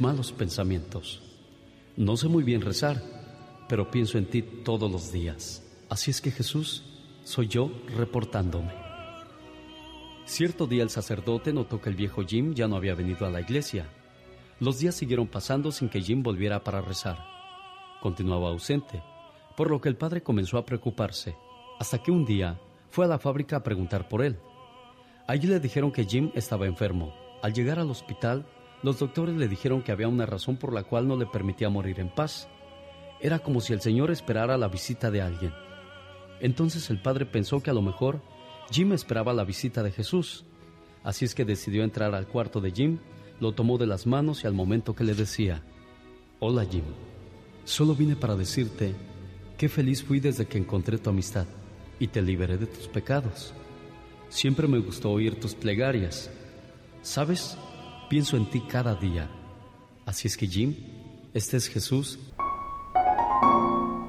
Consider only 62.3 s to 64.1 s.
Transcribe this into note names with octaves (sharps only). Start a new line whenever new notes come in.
C#6
F#5
G#5
A#5
C6
A#1 A#2 F3 C4 C#6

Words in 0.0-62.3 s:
malos pensamientos. No sé muy bien rezar, pero pienso en ti todos los días. Así es que Jesús, soy yo reportándome. Cierto día el sacerdote notó que el viejo Jim ya no había venido a la iglesia. Los días siguieron pasando sin que Jim volviera para rezar. Continuaba ausente, por lo que el padre comenzó a preocuparse, hasta que un día fue a la fábrica a preguntar por él. Allí le dijeron que Jim estaba enfermo. Al llegar al hospital, los doctores le dijeron que había una razón por la cual no le permitía morir en paz. Era como si el Señor esperara la visita de alguien. Entonces el padre pensó que a lo mejor Jim esperaba la visita de Jesús. Así es que decidió entrar al cuarto de Jim, lo tomó de las manos y al momento que le decía, Hola Jim, solo vine para decirte qué feliz fui desde que encontré tu amistad y te liberé de tus pecados. Siempre me gustó oír tus plegarias. ¿Sabes? Pienso en ti cada día. Así es que Jim, este es Jesús